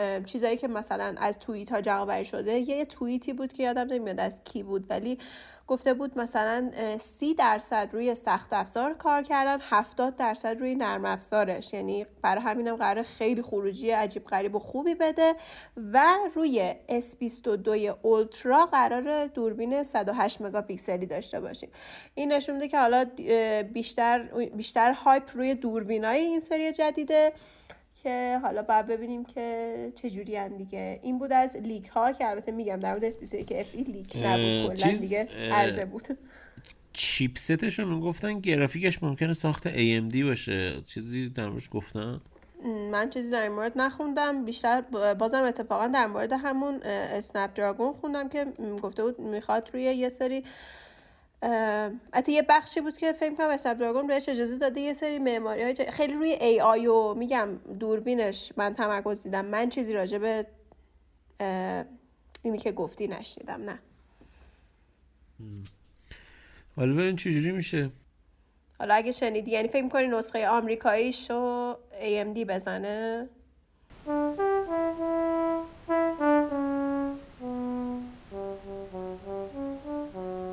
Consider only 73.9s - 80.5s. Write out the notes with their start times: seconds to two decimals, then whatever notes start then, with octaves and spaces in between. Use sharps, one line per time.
74.07 D4
74.38 G4
74.68 E4
74.99 E4
75.89 E4
76.19 D4
76.50 C#4
77.41 B3
78.31 G3
78.62 G3
78.92 F#3
79.23 G3
79.53 C#4
79.84 D4
80.14 F#3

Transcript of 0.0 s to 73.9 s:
چیزایی که مثلا از توییت ها جمع شده یه توییتی بود که یادم نمیاد از کی بود ولی گفته بود مثلا سی درصد روی سخت افزار کار کردن 70 درصد روی نرم افزارش. یعنی برای همینم قرار خیلی خروجی عجیب غریب و خوبی بده. و روی S22 Ultra قرار دوربین 108 مگاپیکسلی داشته باشیم. این نشون میده که حالا بیشتر بیشتر hype روی دوربینای این سری جدیده. که حالا باید ببینیم که چجوری دیگه. این بود از leak ها که البته میگم در مورد که FE leak نبود کلا دیگه عرضه بود. chipset ش رو می‌گفتن گرافیکش ممکنه ساخت AMD باشه. چیزی در موردش گفتن؟ من چیزی در این مورد نخوندم. بیشتر بازم اتفاقا در مورد همون اسنپ دراگون خوندم که گفته بود می‌خواد روی یه سری حتی یه بخشی بود که فکر کنم اسنپ دراگون بهش اجازه داده یه سری معماری های خیلی روی ای آی و میگم دوربینش من تمرکز دیدم. من چیزی راجع به اینی که گفتی نشنیدم نه. حالا ببین چجوری میشه. حالا اگه شنیدی یعنی فکر می‌کنی نسخه آمریکاییشو AMD بزنه؟